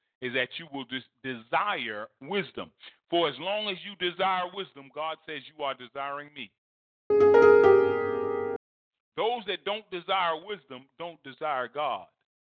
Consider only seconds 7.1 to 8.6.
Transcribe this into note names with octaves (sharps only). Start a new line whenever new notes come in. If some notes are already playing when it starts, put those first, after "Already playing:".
Already playing: G#4
G#4
A#4
G#4
G4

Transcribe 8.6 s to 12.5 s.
Those that don't desire wisdom don't desire God.